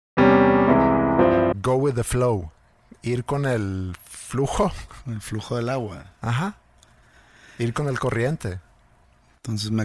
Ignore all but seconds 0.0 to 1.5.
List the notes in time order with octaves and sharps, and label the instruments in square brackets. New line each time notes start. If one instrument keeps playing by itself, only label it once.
[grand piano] E2 C3 G3 C#4
C2 C3 E3 G#3 E4
G2 F3 C4 E4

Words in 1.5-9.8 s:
go with the flow, ir con el flujo, El flujo del agua. ajá, ir con el corriente. Entonces me